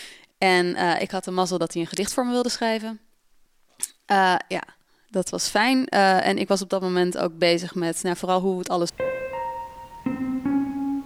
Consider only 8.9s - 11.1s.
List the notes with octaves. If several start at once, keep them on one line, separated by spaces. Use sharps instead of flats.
C5
A#5
C4
C#4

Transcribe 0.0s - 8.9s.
En uh, ik had de mazzel dat hij een gedicht voor me wilde schrijven. Uh, ja, dat was fijn. Uh, en ik was op dat moment ook bezig met nou, vooral hoe het alles